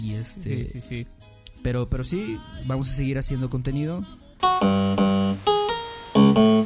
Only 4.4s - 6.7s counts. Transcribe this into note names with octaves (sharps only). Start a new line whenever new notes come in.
F#4
G2
G2
G#4
A#4
C#2
A2